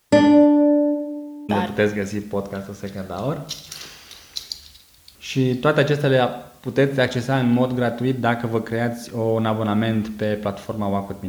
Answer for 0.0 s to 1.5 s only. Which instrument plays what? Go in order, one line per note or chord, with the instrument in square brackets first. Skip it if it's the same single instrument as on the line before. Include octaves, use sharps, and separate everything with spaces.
[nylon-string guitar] D4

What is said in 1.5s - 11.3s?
Unde puteți găsi podcastul Second Hour. Și toate acestea le puteți accesa în mod gratuit dacă vă creați un abonament pe platforma Walk With Me